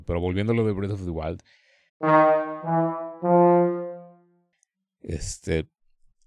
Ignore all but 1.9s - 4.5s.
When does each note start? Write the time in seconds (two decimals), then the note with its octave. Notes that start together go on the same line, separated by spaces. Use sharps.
2.02 D#3
2.63 E3
3.23 F3